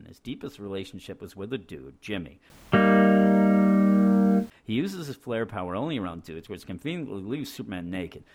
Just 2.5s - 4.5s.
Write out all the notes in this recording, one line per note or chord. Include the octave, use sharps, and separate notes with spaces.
G3 A#3 D#4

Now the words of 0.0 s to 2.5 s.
His deepest relationship was with a dude, Jimmy.